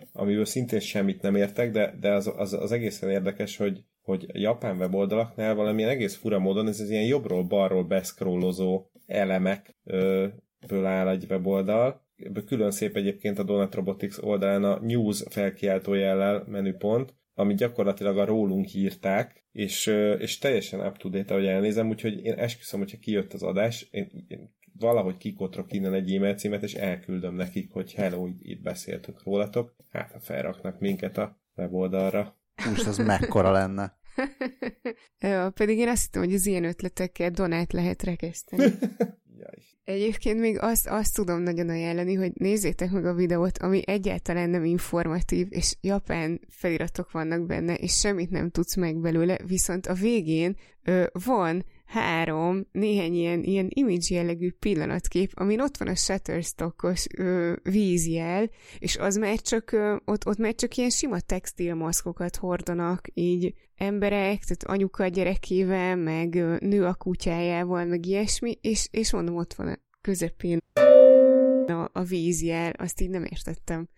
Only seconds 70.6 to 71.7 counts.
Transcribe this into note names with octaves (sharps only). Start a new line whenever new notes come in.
B3 C4 D5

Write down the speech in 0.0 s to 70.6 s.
amiből szintén semmit nem értek, de, de az, az, az egészen érdekes, hogy, hogy japán weboldalaknál valamilyen egész fura módon ez az ilyen jobbról-balról beszkrollozó elemekből áll egy weboldal. Külön szép egyébként a Donut Robotics oldalán a news felkiáltójellel menüpont, amit gyakorlatilag a rólunk írták, és, és teljesen up-to-date, ahogy elnézem, úgyhogy én esküszöm, hogyha kijött az adás, én, én valahogy kikotrok innen egy e-mail címet, és elküldöm nekik, hogy hello, itt beszéltünk rólatok, hát ha felraknak minket a weboldalra. Most az mekkora lenne. ja, pedig én azt hittem, hogy az ilyen ötletekkel donát lehet rekeszteni. Jaj. Egyébként még azt, azt tudom nagyon ajánlani, hogy nézzétek meg a videót, ami egyáltalán nem informatív, és japán feliratok vannak benne, és semmit nem tudsz meg belőle, viszont a végén ö, van három, néhány ilyen, ilyen image jellegű pillanatkép, amin ott van a Shutterstockos ö, vízjel, és az már csak, ö, ott, ott már csak ilyen sima textilmaszkokat hordanak, így emberek, tehát anyuka a gyerekével, meg ö, nő a kutyájával, meg ilyesmi, és, és mondom, ott van a közepén